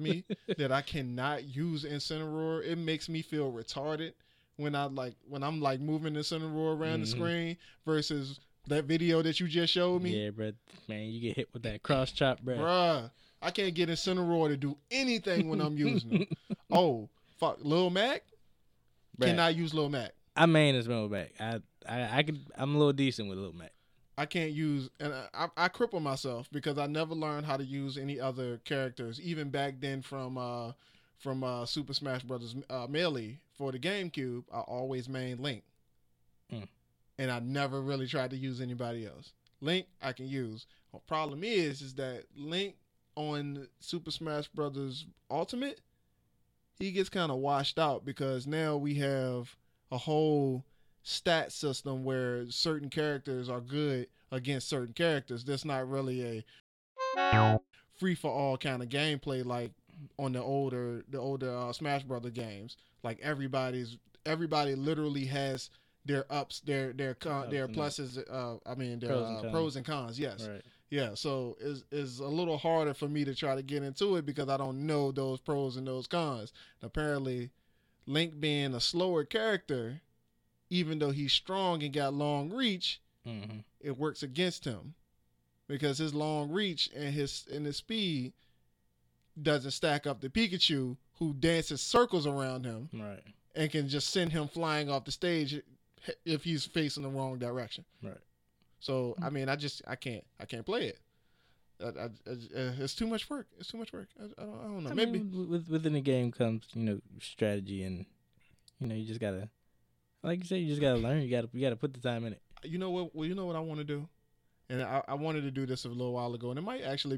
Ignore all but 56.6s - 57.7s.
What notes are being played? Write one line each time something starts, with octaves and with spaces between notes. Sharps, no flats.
C5
C#4 F#4
A2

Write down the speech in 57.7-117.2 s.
free for all kind of gameplay like on the older the older uh, Smash Brother games. Like everybody's everybody literally has their ups, their their con, their pluses. Uh, I mean their Pros pros and and, uh, cons. pros and cons. Yes, Right. yeah. So it's is a little harder for me to try to get into it because I don't know those pros and those cons. apparently, Link being a slower character, even though he's strong and got long reach, hmm it works against him because his long reach and his and his speed doesn't stack up to Pikachu, who dances circles around him Right. and can just send him flying off the stage if he's facing the wrong direction. Right. So I mean, I just I can't I can't play it. I, I, I- it's too much work. It's too much work. I, I, don't, I don't know. Maybe mean, with, within the game comes, you know, strategy and, you know, you just gotta, like you said, you just gotta learn. You gotta, you gotta put the time in it. you know what? Well, you know what I want to do, and I, I wanted to do this a little while ago, and it might actually